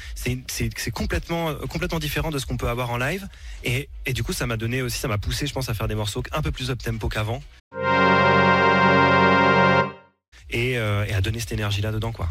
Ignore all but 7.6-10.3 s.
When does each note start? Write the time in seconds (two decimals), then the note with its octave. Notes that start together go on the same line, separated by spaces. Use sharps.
7.74 F#2 C#3 G3 A#4 C5